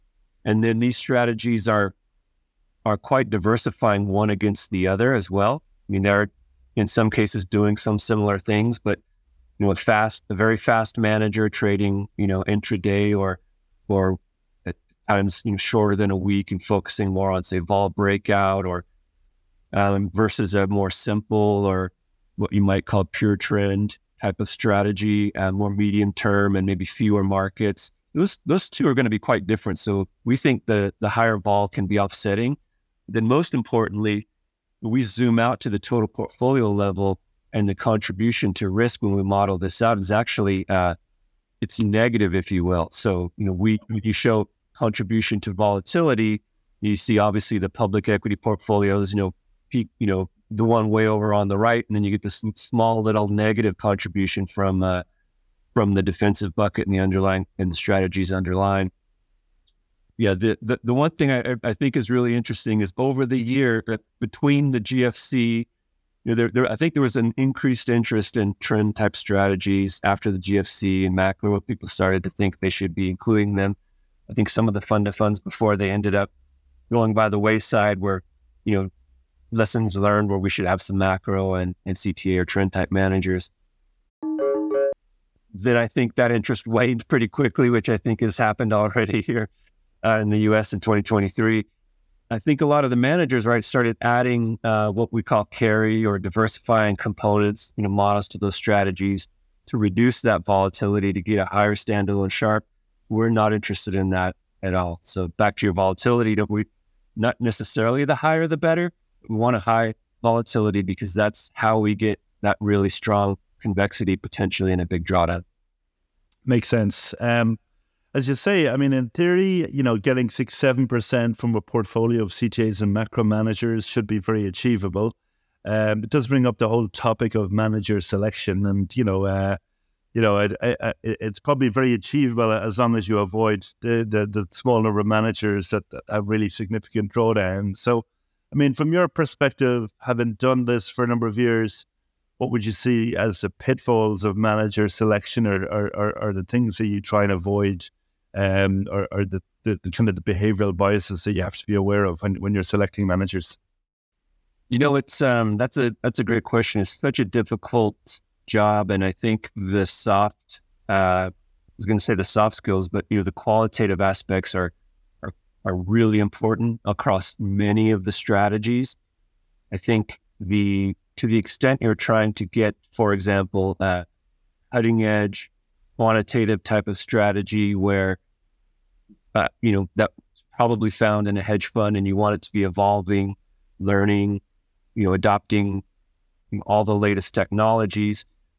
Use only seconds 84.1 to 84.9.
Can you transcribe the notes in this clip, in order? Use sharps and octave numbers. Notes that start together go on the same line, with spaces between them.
D#4
G#4 C#5
D#4
G#4 C#5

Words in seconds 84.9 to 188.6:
Then I think that interest waned pretty quickly, which I think has happened already here uh, in the US in 2023. I think a lot of the managers, right, started adding uh, what we call carry or diversifying components, you know, models to those strategies to reduce that volatility to get a higher standalone Sharpe. We're not interested in that at all. So back to your volatility, we? Not necessarily the higher the better. We want a high volatility because that's how we get that really strong convexity potentially in a big drawdown. Makes sense. Um, as you say, I mean, in theory, you know, getting six, seven percent from a portfolio of CTAs and macro managers should be very achievable. Um, it does bring up the whole topic of manager selection, and you know, uh, you know, it, it's probably very achievable as long as you avoid the the, the small number of managers that, that have really significant drawdown. So, I mean, from your perspective, having done this for a number of years, what would you see as the pitfalls of manager selection, or or, or, or the things that you try and avoid? Um, or, or the, the, the, kind of the behavioral biases that you have to be aware of when, when you're selecting managers? You know, it's um, that's a that's a great question. It's such a difficult job, and I think the soft uh, I was going to say the soft skills, but you know, the qualitative aspects are are are really important across many of the strategies. I think the to the extent you're trying to get, for example, uh, cutting edge quantitative type of strategy where uh, you know, that's probably found in a hedge fund and you want it to be evolving, learning, you know, adopting all the latest technologies,